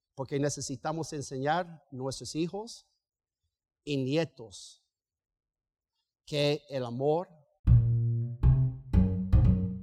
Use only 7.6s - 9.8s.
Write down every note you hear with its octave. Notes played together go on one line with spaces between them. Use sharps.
A#2
C3
F#2
G#2
F#2